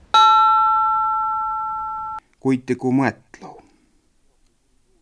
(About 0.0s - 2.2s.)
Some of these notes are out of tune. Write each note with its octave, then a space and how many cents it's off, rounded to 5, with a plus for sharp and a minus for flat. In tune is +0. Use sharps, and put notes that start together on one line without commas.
A5 -20 E6 +35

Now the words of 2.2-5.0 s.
kuitti ku muetlou.